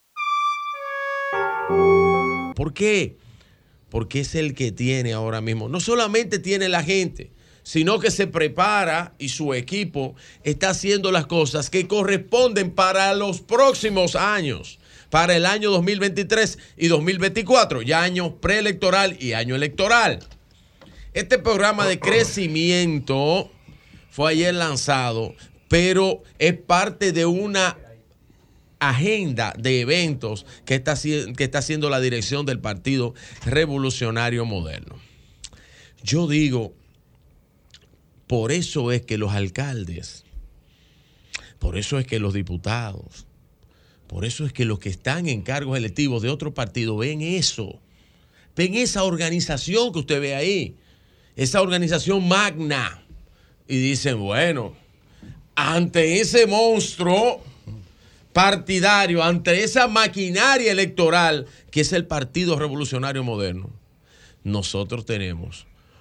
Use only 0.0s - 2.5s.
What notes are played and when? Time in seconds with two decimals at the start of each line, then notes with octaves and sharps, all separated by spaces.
0.17 D6
0.76 C#5
1.33 G4 A#4 A5
1.69 F2 G4 C#6
2.14 C4